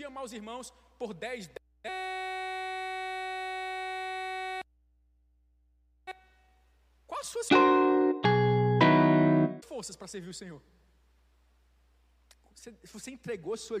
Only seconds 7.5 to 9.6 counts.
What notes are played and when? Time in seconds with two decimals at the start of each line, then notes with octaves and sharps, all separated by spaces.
7.51 D4 F#4 G4 A#4 C5
8.24 B1 G#4
8.81 D#3 F#3 B3 D#4 E4 B4